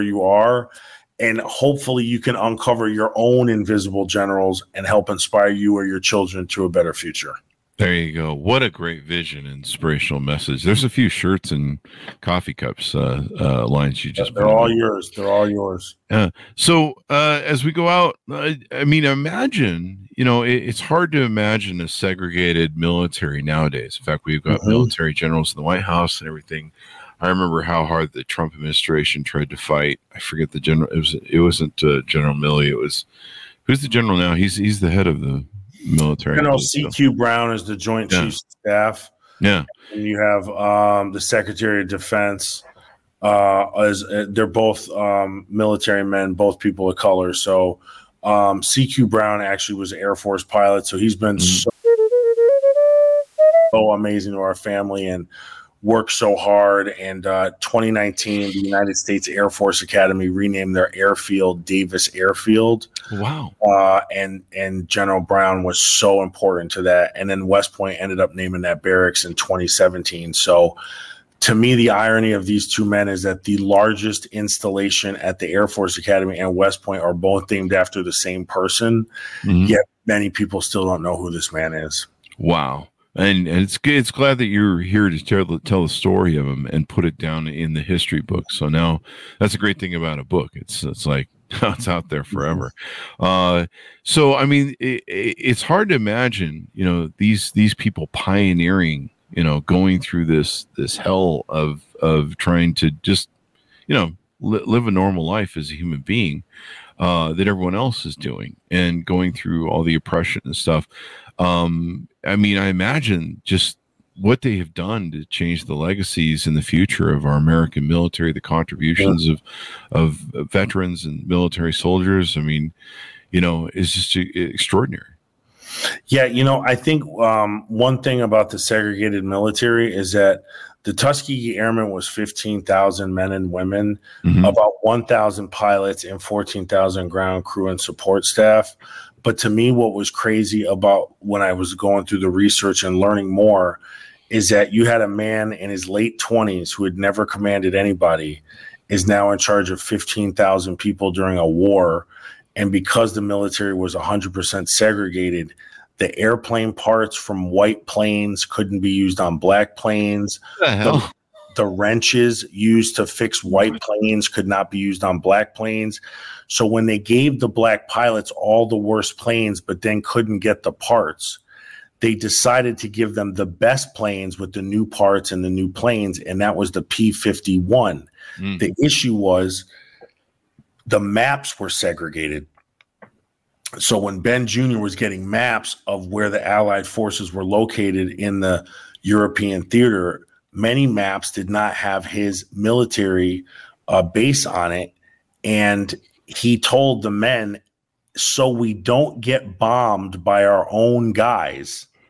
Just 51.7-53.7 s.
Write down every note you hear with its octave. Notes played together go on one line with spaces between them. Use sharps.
A#4
A4
B4
A#4
A#4
C#5
C#5
D5
D#5
E5